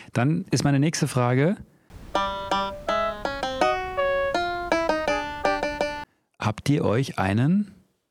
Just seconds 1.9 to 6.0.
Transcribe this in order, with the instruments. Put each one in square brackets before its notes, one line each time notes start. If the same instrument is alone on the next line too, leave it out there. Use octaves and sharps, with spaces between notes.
[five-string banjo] G3 [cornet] D5
[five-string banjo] G3 [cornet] D5
[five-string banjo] G#3 [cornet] E5
[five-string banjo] C#4
C4
[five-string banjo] F#4 [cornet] D#5
[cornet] C#5
[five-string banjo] F4
E4
D#4
[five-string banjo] D4 [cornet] G#4
[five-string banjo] D4 [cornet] G4
[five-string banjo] D4
D4